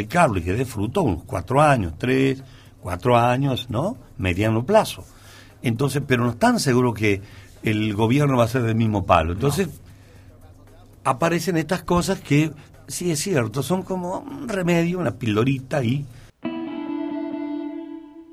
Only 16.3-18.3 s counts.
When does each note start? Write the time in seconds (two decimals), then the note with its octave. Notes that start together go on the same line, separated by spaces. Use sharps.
16.45 B3 E4
16.67 D4 E4
16.88 D4
17.11 D4
17.33 D4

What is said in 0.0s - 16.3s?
y que dé unos cuatro años, tres, cuatro años, ¿no? Mediano plazo. Entonces, pero no están seguros que el gobierno va a ser del mismo palo. Entonces, aparecen estas cosas que, sí es cierto, son como un remedio, una pildorita y